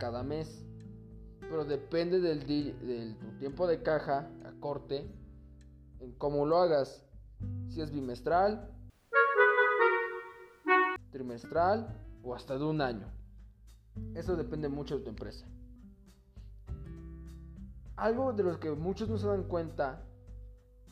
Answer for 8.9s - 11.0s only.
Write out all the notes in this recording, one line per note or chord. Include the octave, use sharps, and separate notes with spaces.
A#4 C#5
G#4 B4
G#4 B4
F#4 A#4
D#4 F#4